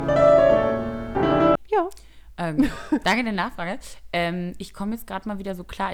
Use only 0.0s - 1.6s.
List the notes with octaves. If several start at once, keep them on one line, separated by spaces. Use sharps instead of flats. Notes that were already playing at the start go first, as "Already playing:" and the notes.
Already playing: C#3 E3 A3
D5
E5
D5
C#5
A#2 A3 A4
E2 C#3 F3 A3 G4
E4
D4
E4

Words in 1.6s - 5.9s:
Ja. Ähm, danke der Nachfrage. Ähm, ich komme jetzt gerade mal wieder so klar.